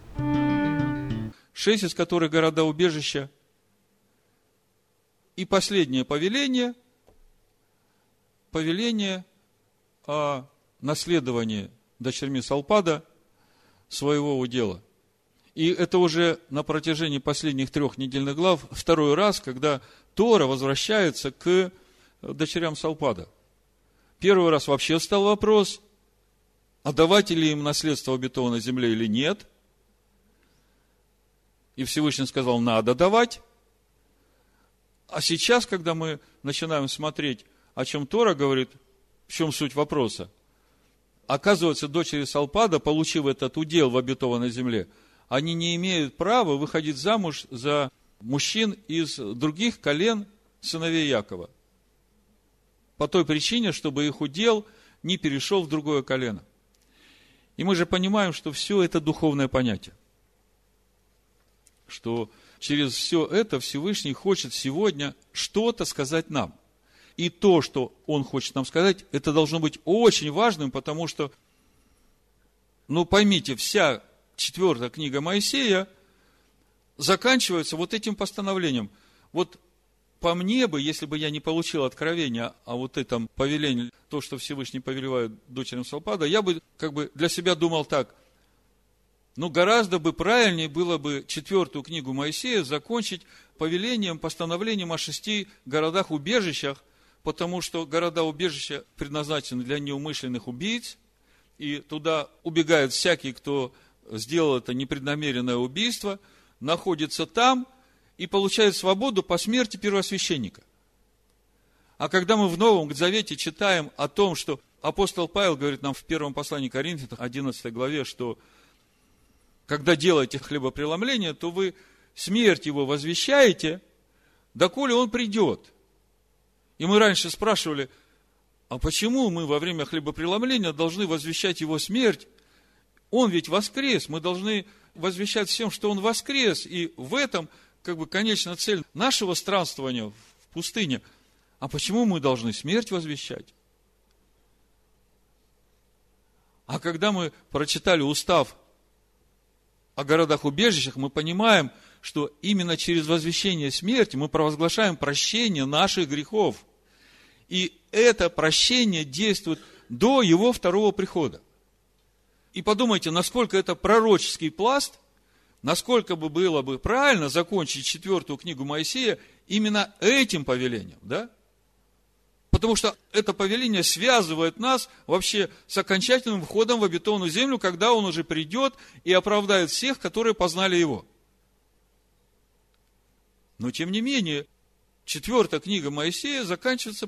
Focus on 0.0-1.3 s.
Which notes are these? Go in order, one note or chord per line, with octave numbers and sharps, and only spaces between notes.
C3 D4
C3
G3
D#3
C3
C3
A2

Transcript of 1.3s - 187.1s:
6 из которых города убежища. И последнее повеление– повеление о наследовании дочерьми Салпада своего удела. И это уже на протяжении последних трех недельных глав второй раз, когда Тора возвращается к дочерям Салпада. Первый раз вообще стал вопрос, а давать ли им наследство обетованной земле или нет. И Всевышний сказал, надо давать. А сейчас, когда мы начинаем смотреть о чем Тора говорит, в чем суть вопроса. Оказывается, дочери Салпада, получив этот удел в обетованной земле, они не имеют права выходить замуж за мужчин из других колен сыновей Якова. По той причине, чтобы их удел не перешел в другое колено. И мы же понимаем, что все это духовное понятие. Что через все это Всевышний хочет сегодня что-то сказать нам– и то, что он хочет нам сказать, это должно быть очень важным, потому что, ну поймите, вся четвертая книга Моисея заканчивается вот этим постановлением. Вот по мне бы, если бы я не получил откровения о вот этом повелении, то, что Всевышний повелевает дочерям Салпада, я бы как бы для себя думал так, ну, гораздо бы правильнее было бы четвертую книгу Моисея закончить повелением, постановлением о шести городах-убежищах, потому что города-убежища предназначены для неумышленных убийц, и туда убегает всякий, кто сделал это непреднамеренное убийство, находится там и получает свободу по смерти первосвященника. А когда мы в Новом Завете читаем о том, что апостол Павел говорит нам в первом послании Коринфянам, 11 главе, что когда делаете хлебопреломление, то вы смерть его возвещаете, доколе он придет– и мы раньше спрашивали, а почему мы во время хлебопреломления должны возвещать его смерть? Он ведь воскрес, мы должны возвещать всем, что он воскрес. И в этом, как бы, конечная цель нашего странствования в пустыне. А почему мы должны смерть возвещать? А когда мы прочитали устав о городах-убежищах, мы понимаем, что именно через возвещение смерти мы провозглашаем прощение наших грехов– и это прощение действует до его второго прихода. И подумайте, насколько это пророческий пласт, насколько бы было бы правильно закончить четвертую книгу Моисея именно этим повелением, да? Потому что это повеление связывает нас вообще с окончательным входом в обетованную землю, когда он уже придет и оправдает всех, которые познали его. Но тем не менее, четвертая книга Моисея заканчивается